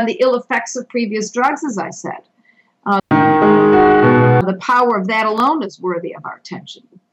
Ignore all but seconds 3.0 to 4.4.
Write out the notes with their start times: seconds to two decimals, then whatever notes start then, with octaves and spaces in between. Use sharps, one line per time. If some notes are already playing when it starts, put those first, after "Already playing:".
3.11 D#3
3.42 G#3
3.73 F#4
4.03 B2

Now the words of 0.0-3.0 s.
the ill effects of previous drugs, as I said. Uh,